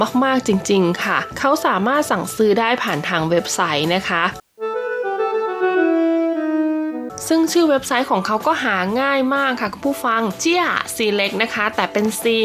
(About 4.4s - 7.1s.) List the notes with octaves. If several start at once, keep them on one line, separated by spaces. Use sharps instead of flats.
A4
B4
B4
G4
A4
A4
F#4
F#4
E4
D#4
B3